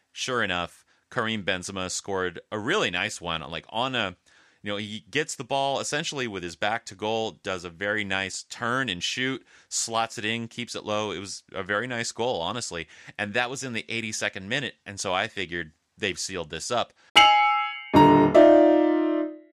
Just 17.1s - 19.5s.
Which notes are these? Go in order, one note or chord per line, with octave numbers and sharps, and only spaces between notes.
G#5 E6 C7 C#7 F7 F#7
D#1 D3 A#5
D#4 F4 D5 E5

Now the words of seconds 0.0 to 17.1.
Sure enough, Karim Benzema scored a really nice one, like on a You know, he gets the ball essentially with his back to goal, does a very nice turn and shoot, slots it in, keeps it low. It was a very nice goal, honestly. And that was in the 82nd minute. And so I figured they've sealed this up.